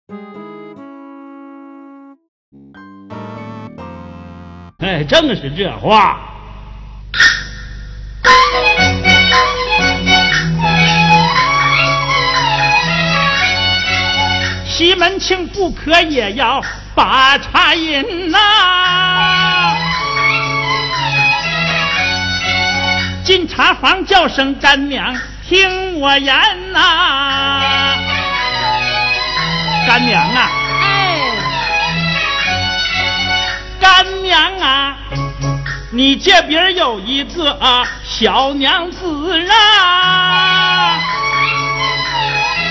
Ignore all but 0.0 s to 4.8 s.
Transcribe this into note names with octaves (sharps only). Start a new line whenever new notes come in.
G3 G#3 G#4
D#3 G#3 E4
C#4 E4
C#2
G2 C6 G6
A2 G3 A3 D#4 A#4
D#1 D5 C#7
F2 C5 A#5 D6